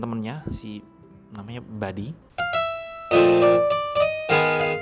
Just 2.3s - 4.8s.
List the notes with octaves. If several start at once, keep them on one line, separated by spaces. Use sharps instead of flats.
F5
E5
A#2 F3 A3 C4 D#5
D5
D5
D5
D#5
D#3 G#3 B3 F5
F5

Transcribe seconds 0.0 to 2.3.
temennya si namanya Buddy.